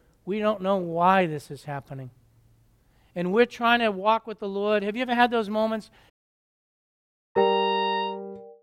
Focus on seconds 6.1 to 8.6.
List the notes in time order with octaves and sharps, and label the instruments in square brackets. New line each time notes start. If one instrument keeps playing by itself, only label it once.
[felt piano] G3 [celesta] A#4 D5 G5 [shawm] A#5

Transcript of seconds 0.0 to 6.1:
we don't know why this is happening. And we're trying to walk with the Lord. Have you ever had those moments?